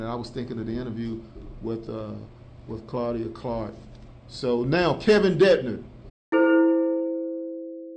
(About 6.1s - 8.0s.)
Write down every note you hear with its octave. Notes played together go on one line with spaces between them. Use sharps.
E4 A4 C5